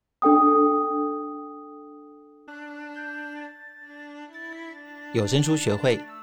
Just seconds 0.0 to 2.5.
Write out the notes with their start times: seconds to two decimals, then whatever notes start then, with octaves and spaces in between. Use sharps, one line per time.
0.22 D4 A4 G5 D#6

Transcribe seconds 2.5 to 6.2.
有声书学会